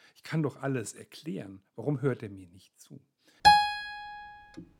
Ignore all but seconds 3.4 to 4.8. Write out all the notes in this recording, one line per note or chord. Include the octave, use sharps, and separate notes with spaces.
G#5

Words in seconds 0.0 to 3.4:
Ich kann doch alles erklären. Warum hört er mir nicht zu?